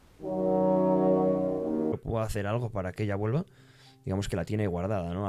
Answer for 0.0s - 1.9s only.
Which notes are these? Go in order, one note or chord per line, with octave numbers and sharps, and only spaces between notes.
F#2 D#3 F#3
D#2 D#3 A#3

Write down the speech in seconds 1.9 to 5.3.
o puedo hacer algo para que ella vuelva, digamos que la tiene guardada, ¿no?